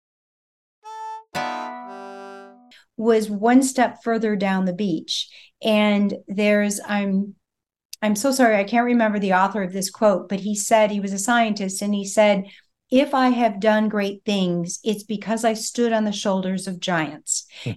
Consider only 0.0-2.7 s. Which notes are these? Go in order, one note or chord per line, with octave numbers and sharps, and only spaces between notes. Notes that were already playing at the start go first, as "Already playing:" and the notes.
A4 A5
B3 D#4 F4 A4 D5 E5
G3